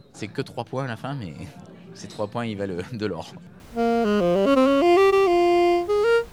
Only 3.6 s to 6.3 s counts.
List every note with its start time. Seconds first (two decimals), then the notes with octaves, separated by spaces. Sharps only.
3.75 A#3
4.05 G#3
4.21 F3
4.36 G3
4.46 C#4
4.56 C4
4.67 C#4
4.82 F4
4.97 G4
5.12 G4
5.27 F4
5.89 G#4
6.04 A#4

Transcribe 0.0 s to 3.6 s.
C'est que 3 points à la fin, mais ces 3 points, ils valent de l'or.